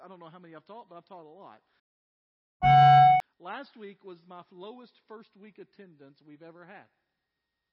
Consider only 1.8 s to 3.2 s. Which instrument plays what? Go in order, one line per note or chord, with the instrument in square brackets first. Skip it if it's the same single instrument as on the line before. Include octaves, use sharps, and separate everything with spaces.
[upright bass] C#3 E3 [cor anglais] F#5